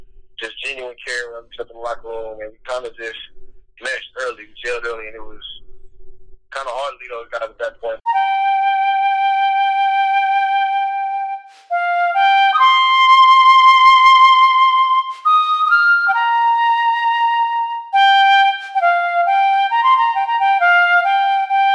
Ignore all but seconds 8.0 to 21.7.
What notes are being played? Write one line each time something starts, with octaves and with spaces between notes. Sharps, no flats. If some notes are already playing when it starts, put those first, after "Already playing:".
A#5
G5
F5
G5
D#6
C6
D#6
D#6
F6
G5
A#5
G5
G5
F5
G5
A#5
C6
A#5
G5
A#5
G5
F5
G5
G5